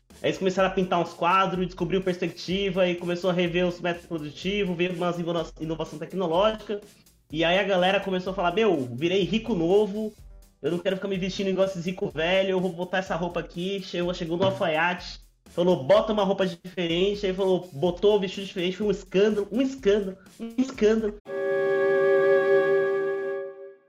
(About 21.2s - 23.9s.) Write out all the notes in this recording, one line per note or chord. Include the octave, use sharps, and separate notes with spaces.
G4 C#5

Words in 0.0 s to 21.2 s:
Aí eles começaram a pintar uns quadros, descobriu perspectiva e começou a rever os métodos produtivos, veio umas inova- inovação tecnológica. E aí a galera começou a falar: Meu, virei rico novo, eu não quero ficar me vestindo igual esses ricos velhos, eu vou botar essa roupa aqui. Chegou, chegou no alfaiate, falou, bota uma roupa diferente, aí falou, botou o vestido diferente, foi um escândalo, um escândalo, um escândalo.